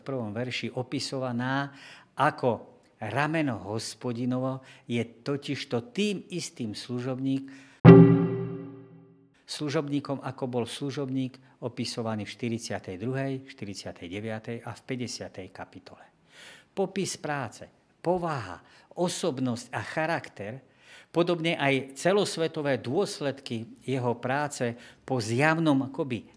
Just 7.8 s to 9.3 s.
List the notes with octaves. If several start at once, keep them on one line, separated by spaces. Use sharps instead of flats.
B2 E3 F3 C#4 G4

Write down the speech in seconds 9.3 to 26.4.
služobníkom, ako bol služobník opisovaný v 42., 49. a v 50. kapitole. Popis práce, povaha, osobnosť a charakter, podobne aj celosvetové dôsledky jeho práce po zjavnom akoby